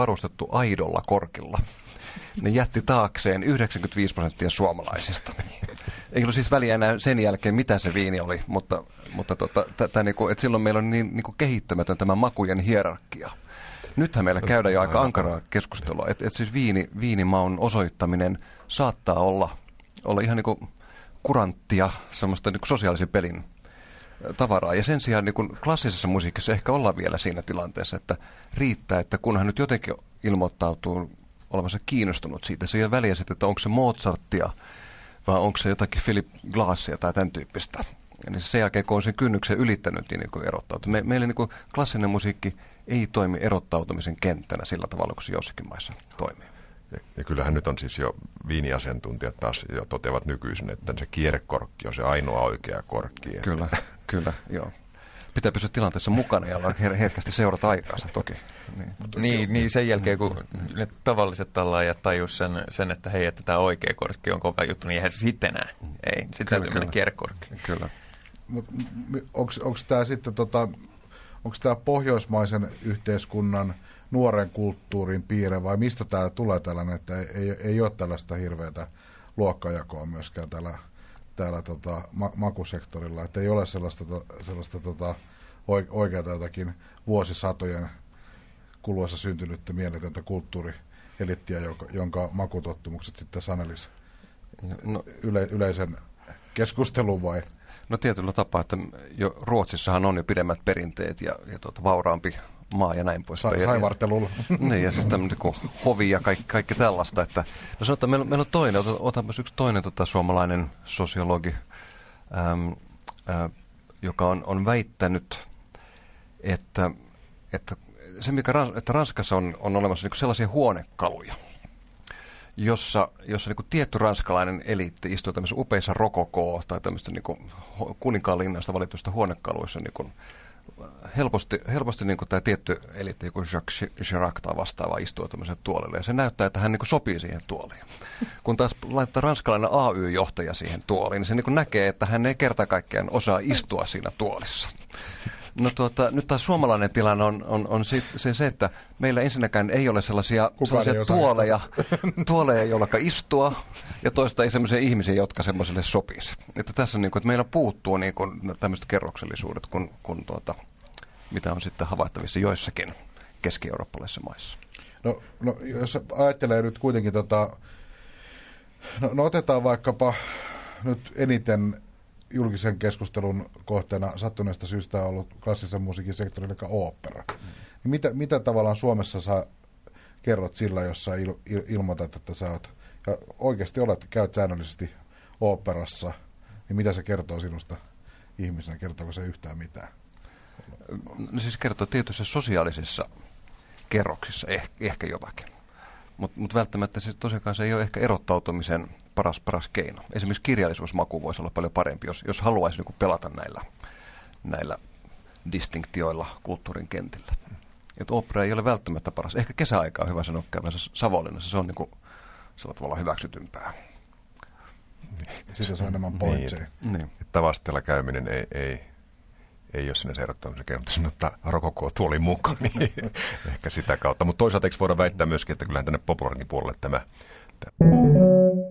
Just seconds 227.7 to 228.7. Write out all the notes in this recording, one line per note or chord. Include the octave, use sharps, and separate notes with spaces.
E3
B3
D3
F#3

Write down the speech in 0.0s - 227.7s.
varustettu aidolla korkilla, ne jätti taakseen 95 prosenttia suomalaisista. Ei ollut siis väliä enää sen jälkeen, mitä se viini oli, mutta, mutta tota, t- niinku, et silloin meillä on niin niinku kehittymätön tämä makujen hierarkia. Nythän meillä käydään jo aika ankaraa keskustelua, että et siis viini, viinimaun osoittaminen saattaa olla, olla ihan niin kuranttia semmoista niin sosiaalisen pelin tavaraa. Ja sen sijaan niin kun klassisessa musiikissa ehkä ollaan vielä siinä tilanteessa, että riittää, että kunhan nyt jotenkin ilmoittautuu olevansa kiinnostunut siitä. Se ei ole väliä sitten, että onko se Mozartia vai onko se jotakin Philip Glassia tai tämän tyyppistä. Ja niin sen jälkeen, kun on sen kynnyksen ylittänyt, niin, niin erottautuu. Me, meillä niin klassinen musiikki ei toimi erottautumisen kenttänä sillä tavalla, kuin se jossakin maissa toimii. Ja, kyllähän nyt on siis jo viiniasiantuntijat taas jo toteavat nykyisin, että se kierrekorkki on se ainoa oikea korkki. Kyllä, kyllä, joo. Pitää pysyä tilanteessa mukana ja her- herkästi seurata aikaansa toki. Niin. Niin, niin, sen jälkeen kun ne tavalliset tallaajat tajus sen, sen, että hei, että tämä oikea korkki on kova juttu, niin eihän se sitten enää. Ei, sitten täytyy mennä kierrekorkki. Kyllä. Onko tämä sitten tota, onko tämä pohjoismaisen yhteiskunnan nuoren kulttuurin piirre vai mistä tämä tulee tällainen, että ei, ei, ole tällaista hirveätä luokkajakoa myöskään täällä, täällä tota, ma- makusektorilla, että ei ole sellaista, sellaista tota, oikeaa jotakin vuosisatojen kuluessa syntynyttä mieletöntä kulttuurielittiä, jonka, jonka makutottumukset sitten sanelisi no, yle, yleisen keskusteluun vai? No tietyllä tapaa, että jo Ruotsissahan on jo pidemmät perinteet ja, ja tuota, vauraampi maa ja näin pois. Sa- saivartelulla. Niin, ja siis tämmöinen niin hovi ja kaikki, kaikki tällaista. Että, no sanotaan, meillä, meillä on toinen, otan myös yksi toinen tota, suomalainen sosiologi, äm, ä, joka on, on väittänyt, että, että se, mikä että Ranskassa on, on olemassa niin sellaisia huonekaluja, jossa, jossa niin tietty ranskalainen eliitti istuu tämmöisissä upeissa rokokoo tai tämmöistä niin kuninkaan linnasta valituista huonekaluissa niin kuin, helposti, helposti niin tämä tietty eliitti, joku Jacques Chirac tai vastaava istuu tämmöiselle tuolille. Ja se näyttää, että hän niin sopii siihen tuoliin. Kun taas laittaa ranskalainen AY-johtaja siihen tuoliin, niin se niin näkee, että hän ei kerta kaikkiaan osaa istua siinä tuolissa. No tuota, nyt taas suomalainen tilanne on, on, on se, se, se, että meillä ensinnäkään ei ole sellaisia, sellaisia tuoleja, tuoleja, joilla istua, ja toista ei sellaisia ihmisiä, jotka semmoiselle sopisi. Että tässä on niin kuin, että meillä puuttuu niin kuin tämmöiset kerroksellisuudet, kun, kun tuota, mitä on sitten havaittavissa joissakin keski-eurooppalaisissa maissa. No, no jos ajattelee nyt kuitenkin, tota, no, no otetaan vaikkapa nyt eniten julkisen keskustelun kohteena sattuneesta syystä on ollut klassisen musiikin sektori, eli opera. Mm. Mitä, mitä tavallaan Suomessa sä kerrot sillä, jos sä il, il, ilmoitat, että sä oot, ja oikeasti olet, käyt säännöllisesti operassa, niin mitä se kertoo sinusta ihmisenä? Kertooko se yhtään mitään? No siis kertoo tietyissä sosiaalisissa kerroksissa ehkä, ehkä jotakin. Mutta mut välttämättä se tosiaan se ei ole ehkä erottautumisen paras, paras keino. Esimerkiksi kirjallisuusmaku voisi olla paljon parempi, jos, jos haluaisi niin pelata näillä, näillä distinktioilla kulttuurin kentillä. Et opera ei ole välttämättä paras. Ehkä kesäaika on hyvä sanoa käyvänsä Savonlinnassa. Se on niin kuin, sillä tavalla hyväksytympää. Siis se on enemmän pointseja. Niin. niin. Tavastella käyminen ei, ei, ei ole sinne ehdottomasti kerrottu sinne, että rokoko tuoli mukaan, niin ehkä sitä kautta. Mutta toisaalta eikö voida väittää myöskin, että kyllähän tänne populaarin puolelle tämä